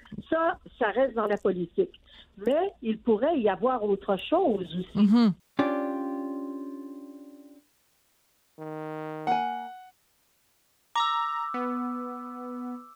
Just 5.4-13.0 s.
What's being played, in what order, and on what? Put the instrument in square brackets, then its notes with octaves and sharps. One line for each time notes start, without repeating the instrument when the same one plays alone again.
[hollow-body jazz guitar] C#4 D4 F4 G4 D5
[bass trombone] D#3
[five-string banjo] A#3 G#5 [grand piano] F#5
[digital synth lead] A#5 [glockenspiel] D6 E6
[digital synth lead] B3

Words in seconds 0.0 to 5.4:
Ça, ça reste dans la politique mais il pourrait y avoir autre chose aussi mhm.